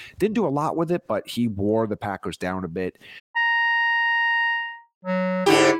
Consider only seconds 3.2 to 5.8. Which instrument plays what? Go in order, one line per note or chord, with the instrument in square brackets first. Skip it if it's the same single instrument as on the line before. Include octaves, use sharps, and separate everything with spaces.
[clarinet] A#5
F#3
[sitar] G#2 D3 G4 [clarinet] E4